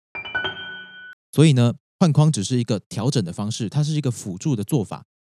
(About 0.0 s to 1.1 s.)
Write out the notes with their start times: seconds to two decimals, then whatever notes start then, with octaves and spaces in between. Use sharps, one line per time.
0.15 D7
0.25 F#7
0.35 F#6
0.45 G7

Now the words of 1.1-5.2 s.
所以呢，换框只是一个调整的方式，它是一个辅助的做法。